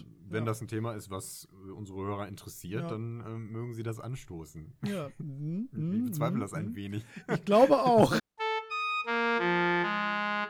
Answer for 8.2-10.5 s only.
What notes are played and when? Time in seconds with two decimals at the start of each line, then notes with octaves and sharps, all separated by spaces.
8.39 A4
8.70 D#6
9.06 A#3
9.39 F3
9.82 G#3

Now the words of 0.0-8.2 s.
Ja, wenn, wenn ja. das ein Thema ist, was unsere Hörer interessiert, ja. dann ähm, mögen sie das anstoßen. Ja. Mhm, ich mhm, bezweifle das ein mhm. wenig. Ich glaube auch.